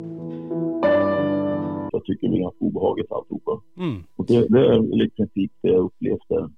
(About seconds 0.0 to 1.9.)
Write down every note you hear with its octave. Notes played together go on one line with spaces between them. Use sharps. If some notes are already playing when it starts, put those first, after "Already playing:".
Already playing: A2 E3
E2
E3
G2 D5
D3
E2